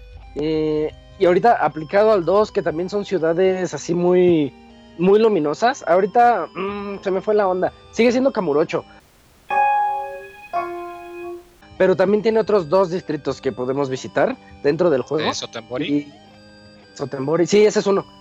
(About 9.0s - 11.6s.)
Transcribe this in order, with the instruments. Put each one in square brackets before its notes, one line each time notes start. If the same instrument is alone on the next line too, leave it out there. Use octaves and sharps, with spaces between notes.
[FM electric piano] G4 C#5 [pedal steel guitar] G#5
[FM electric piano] F4 [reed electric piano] F5 C#6